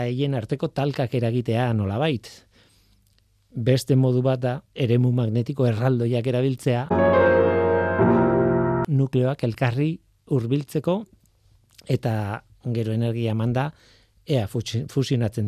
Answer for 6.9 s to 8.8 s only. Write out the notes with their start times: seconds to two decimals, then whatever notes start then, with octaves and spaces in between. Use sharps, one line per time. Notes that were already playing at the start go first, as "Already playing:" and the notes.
Already playing: F#2 F3 A#3 G#4
6.98 C#5
7.13 C5
7.19 A#4
7.39 A#4
7.99 C2 C3 F3 A#3